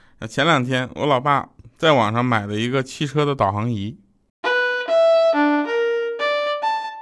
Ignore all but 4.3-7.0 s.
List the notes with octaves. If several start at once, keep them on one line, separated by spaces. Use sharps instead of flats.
B4
E5
D4
A#4
D5
A5